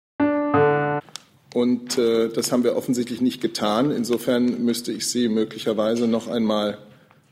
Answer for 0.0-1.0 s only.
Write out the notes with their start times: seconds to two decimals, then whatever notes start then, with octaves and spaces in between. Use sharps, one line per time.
0.20 D4
0.54 D3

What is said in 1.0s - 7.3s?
Und äh, das haben wir offensichtlich nicht getan. Insofern müsste ich Sie möglicherweise noch einmal